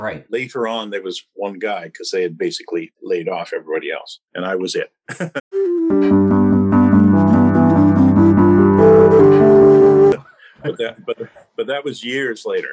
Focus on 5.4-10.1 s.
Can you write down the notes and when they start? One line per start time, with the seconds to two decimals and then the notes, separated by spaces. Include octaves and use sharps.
5.53 G4
5.66 F4
5.78 E4
5.90 G3 D4
6.11 G2
6.31 G2 B3
6.52 G2
6.72 G2 B3
6.92 G2 A3
7.13 E3
7.28 A3
7.34 G2 B3
7.54 E3 B3
7.70 E4
7.76 G2 D4
7.96 G2 C4
8.16 G2 E4
8.37 G2 F4
8.58 G3
8.78 E3 A4
8.99 G3
9.11 A4
9.19 D3 G4
9.40 A3
9.61 D3
9.81 D3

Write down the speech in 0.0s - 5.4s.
Right. Later on, there was one guy because they had basically laid off everybody else, and I was it.